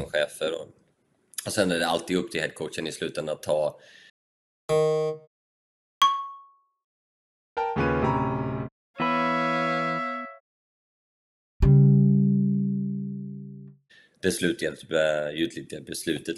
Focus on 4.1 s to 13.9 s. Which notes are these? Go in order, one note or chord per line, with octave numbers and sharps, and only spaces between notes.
D#3
C#6
A#4 G5 A5
D#2 C#3 C#4 F4 B4 D#7
D1 C3 C#4 A#5 B5
E3 B3 B4 C#5 E5 F5
C#3 G3